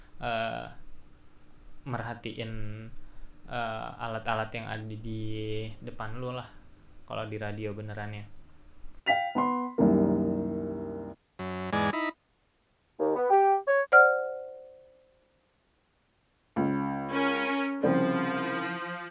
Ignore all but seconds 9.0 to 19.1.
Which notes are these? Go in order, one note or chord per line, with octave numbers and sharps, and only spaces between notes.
F5 G5 B6 F7
B3 B5 C6
C2 F#2 D#3 G3 A#3
F#2
E2 G#2 G#3 D5 G#5
D#4 E4 B5
D#2
B3
G4
C#5
C5 D5 F#5 F6
C#2
C#4 A#4
C2 C#3 F3 C4